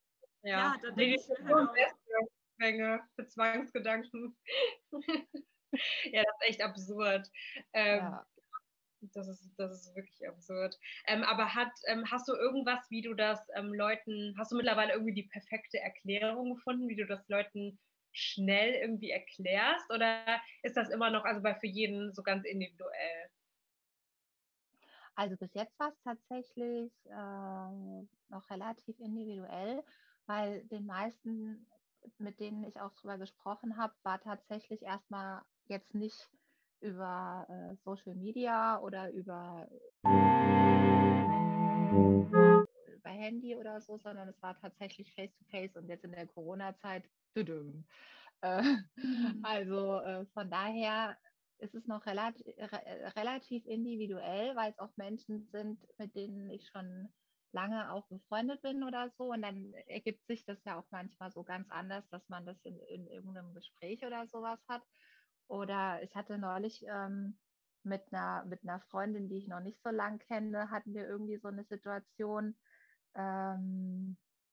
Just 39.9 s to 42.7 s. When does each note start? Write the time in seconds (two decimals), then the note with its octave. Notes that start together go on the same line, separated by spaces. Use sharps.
40.06 G2 C3 A#3 A5
40.42 G2
41.27 E3 G#3
41.92 G2
42.33 F3 G#3 G#4